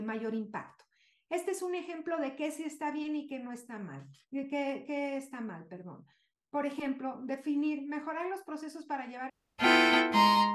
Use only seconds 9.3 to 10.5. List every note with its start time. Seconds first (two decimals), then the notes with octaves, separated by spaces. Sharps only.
9.61 B3 E4 F4 A4 G5
10.13 G#3 A#5 C6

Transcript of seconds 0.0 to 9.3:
mayor impacto. Este es un ejemplo de qué sí está bien y qué no está mal, de qué, qué está mal, perdón. Por ejemplo, definir, mejorar los procesos para llevar